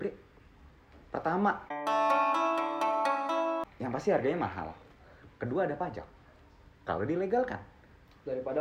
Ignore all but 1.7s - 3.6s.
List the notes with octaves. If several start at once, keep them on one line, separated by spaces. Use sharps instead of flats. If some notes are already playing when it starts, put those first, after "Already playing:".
Already playing: D3
A3
C#4
E4
D3
A3
C#4
E4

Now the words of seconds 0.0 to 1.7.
bre. Pertama